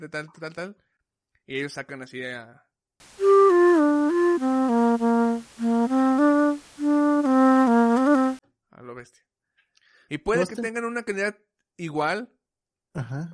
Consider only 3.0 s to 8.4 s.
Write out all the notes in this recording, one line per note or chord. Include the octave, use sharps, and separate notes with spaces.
G4
F4
D4
F4
C4
A#3
A#3
A#3
C4
D4
D4
D4
C4
A#3
C4
D4
C4